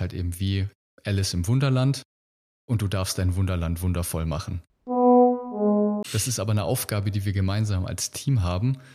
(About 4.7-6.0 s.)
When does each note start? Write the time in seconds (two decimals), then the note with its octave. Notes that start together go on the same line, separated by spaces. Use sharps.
4.88 B3
5.53 G#3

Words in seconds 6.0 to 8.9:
Das ist aber eine Aufgabe, die wir gemeinsam als Team haben